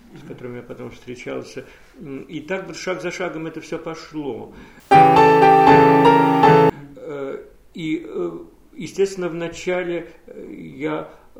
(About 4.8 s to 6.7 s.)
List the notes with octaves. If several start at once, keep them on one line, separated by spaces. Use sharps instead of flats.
C#3 E3 G4 G5
A4 A5
G4 G5
C#3 E3 A4 A5
A#4 A#5
C#3 E3 A4 A5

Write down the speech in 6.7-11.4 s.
Э, и, э, естественно, вначале э, я